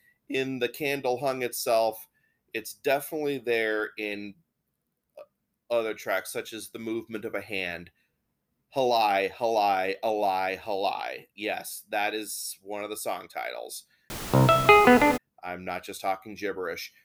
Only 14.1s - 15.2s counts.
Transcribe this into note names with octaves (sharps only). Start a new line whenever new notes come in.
C2
E5
G#4
B3
D4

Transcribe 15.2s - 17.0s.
I'm not just talking gibberish.